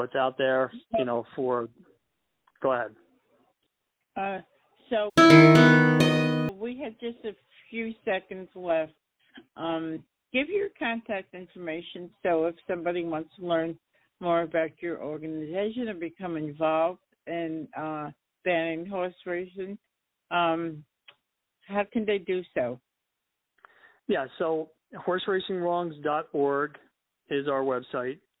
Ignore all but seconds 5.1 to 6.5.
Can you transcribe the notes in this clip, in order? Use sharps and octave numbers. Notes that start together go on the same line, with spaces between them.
E4
D#3
B3
D#5